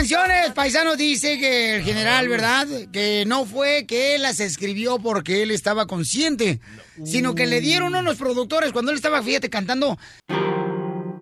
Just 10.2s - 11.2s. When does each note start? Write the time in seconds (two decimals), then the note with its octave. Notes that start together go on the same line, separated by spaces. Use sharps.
10.29 D#3 F3 F#3 G4 A#4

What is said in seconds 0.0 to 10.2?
canciones, paisano, dice que el general, ¿verdad? Que no fue que él las escribió porque él estaba consciente, sino que le dieron unos productores cuando él estaba, fíjate, cantando